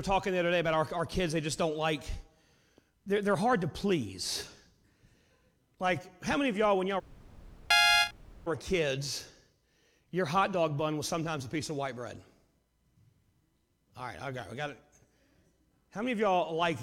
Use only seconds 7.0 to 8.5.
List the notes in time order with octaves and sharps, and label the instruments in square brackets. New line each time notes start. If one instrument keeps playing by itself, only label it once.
[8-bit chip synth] F5 G#5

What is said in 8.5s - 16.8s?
were kids, your hot dog bun was sometimes a piece of white bread? All right, I got, got it. How many of y'all like